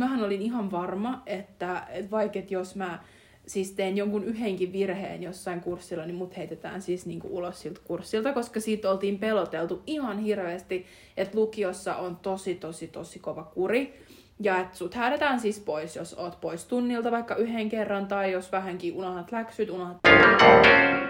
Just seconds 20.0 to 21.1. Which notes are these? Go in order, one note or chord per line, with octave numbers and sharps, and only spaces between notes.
G1 C2 F3 C#4 F4 F5
G3 A#3
A#1 D#2 A2 G3 C4 F#5
C#4 F4 F#4 A#4 C5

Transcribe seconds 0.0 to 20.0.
mähän olin ihan varma, että, että vaikka jos mä siis teen jonkun yhdenkin virheen jossain kurssilla, niin mut heitetään siis niinku ulos siltä kurssilta, koska siitä oltiin peloteltu ihan hirveästi, että lukiossa on tosi, tosi, tosi kova kuri. Ja että sut häädetään siis pois, jos oot pois tunnilta vaikka yhden kerran, tai jos vähänkin unohdat läksyt, unohdat